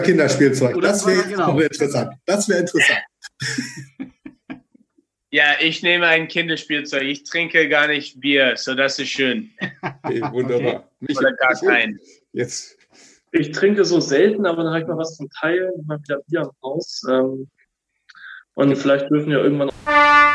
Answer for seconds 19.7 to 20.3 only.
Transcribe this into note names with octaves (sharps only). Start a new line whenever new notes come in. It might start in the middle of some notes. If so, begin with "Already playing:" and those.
D4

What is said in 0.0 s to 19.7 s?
Kinderspielzeug. Oder das wäre genau. interessant. Das wäre interessant. Ja, ich nehme ein Kinderspielzeug. Ich trinke gar nicht Bier, so das ist schön. Okay, wunderbar. Michael, Oder gar kein. Jetzt, Ich trinke so selten, aber dann habe ich mal was zum Teilen, mal wieder Bier am Haus. Ähm, und vielleicht dürfen ja irgendwann